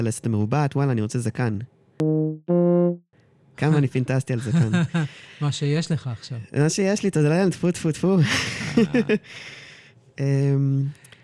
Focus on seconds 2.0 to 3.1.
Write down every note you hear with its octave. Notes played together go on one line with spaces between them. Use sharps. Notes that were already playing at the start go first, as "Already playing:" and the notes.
Already playing: D#3
F3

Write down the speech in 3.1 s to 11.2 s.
כמה אני פינטסטי על זקן. מה שיש לך עכשיו. מה שיש לי, תודה לאל, טפו טפו טפו. אמ,